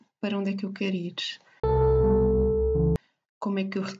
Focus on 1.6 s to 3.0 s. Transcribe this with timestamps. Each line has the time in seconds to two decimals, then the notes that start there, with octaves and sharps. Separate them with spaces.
1.63 C2 A4
2.00 B2 G3
2.37 C#2
2.75 C#3 E3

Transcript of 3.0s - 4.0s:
Como é que eu